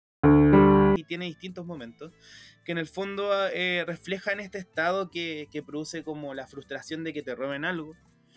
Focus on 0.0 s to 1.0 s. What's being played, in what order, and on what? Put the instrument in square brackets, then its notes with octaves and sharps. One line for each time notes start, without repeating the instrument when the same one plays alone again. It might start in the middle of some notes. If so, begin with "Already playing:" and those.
[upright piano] D2
G3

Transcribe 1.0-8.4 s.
y tiene distintos momentos que en el fondo eh, reflejan este estado que, produce como la frustración de que te roben algo